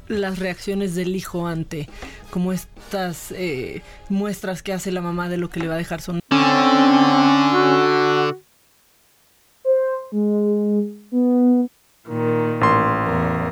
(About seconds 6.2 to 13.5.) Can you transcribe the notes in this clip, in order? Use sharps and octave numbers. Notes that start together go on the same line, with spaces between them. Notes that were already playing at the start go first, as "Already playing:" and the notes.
D3 C4 C#4
F#4
C5
G#3
B3
A#2 D#3
A1 C6
E2 A#4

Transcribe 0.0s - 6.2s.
las reacciones del hijo ante como estas eh, muestras que hace la mamá de lo que le va a dejar son